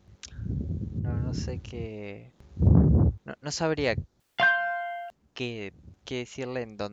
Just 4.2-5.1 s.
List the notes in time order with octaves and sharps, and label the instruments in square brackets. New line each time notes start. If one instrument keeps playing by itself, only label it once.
[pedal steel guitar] F5 C6 G6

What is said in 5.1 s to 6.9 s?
qué, qué decirle en,